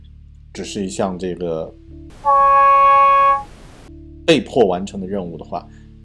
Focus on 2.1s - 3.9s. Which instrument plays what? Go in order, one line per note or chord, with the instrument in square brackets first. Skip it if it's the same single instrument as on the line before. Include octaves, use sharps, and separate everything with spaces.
[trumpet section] C#5 G#5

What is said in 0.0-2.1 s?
只是一项这个